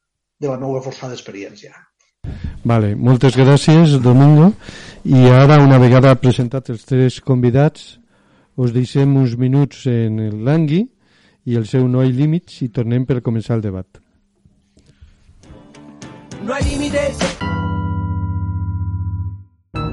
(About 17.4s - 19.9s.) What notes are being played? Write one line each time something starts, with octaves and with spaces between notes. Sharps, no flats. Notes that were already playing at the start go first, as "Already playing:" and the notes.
E2 G2 B5 F6
A1 D2 D#3 E6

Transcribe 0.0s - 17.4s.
de la meva forçada experiència. Vale, moltes gràcies, Domingo. I ara, una vegada presentat els tres convidats, us deixem uns minuts en el Langui i el seu No hay límits i tornem per començar el debat. No hay límites